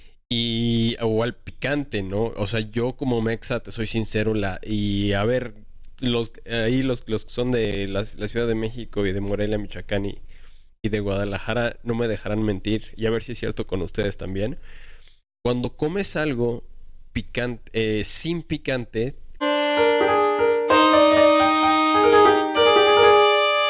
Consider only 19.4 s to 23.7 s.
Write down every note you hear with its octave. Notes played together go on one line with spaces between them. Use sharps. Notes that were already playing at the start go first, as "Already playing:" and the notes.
Already playing: D4 C5
A#4
G4
G#4
A#4
D#4 C5
D5
D#5
D5
G5
G5
G#4
A#4
G#4
G4
A#4 D5
G#4
G4
G#4
A#4
G#4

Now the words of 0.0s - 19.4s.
y o al picante, ¿no? O sea, yo como mexa te soy sincero la y a ver los ahí los los que son de la, Ciudad de México y de Morelia, Michoacán y, de Guadalajara no me dejarán mentir y a ver si es cierto con ustedes también. Cuando comes algo picante eh, sin picante